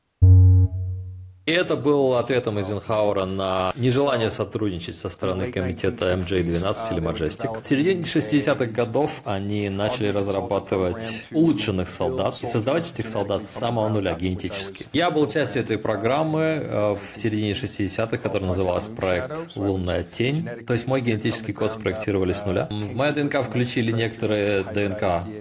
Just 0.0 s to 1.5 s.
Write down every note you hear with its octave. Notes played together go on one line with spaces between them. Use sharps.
F#2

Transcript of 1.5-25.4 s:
это был ответом Эйзенхауэра на нежелание сотрудничать со стороны комитета MJ-12 или Majestic. В середине 60-х годов они начали разрабатывать улучшенных солдат и создавать этих солдат с самого нуля генетически. Я был частью этой программы э, в середине 60-х, которая называлась проект «Лунная тень». То есть мой генетический код спроектировали с нуля. В мою ДНК включили некоторые ДНК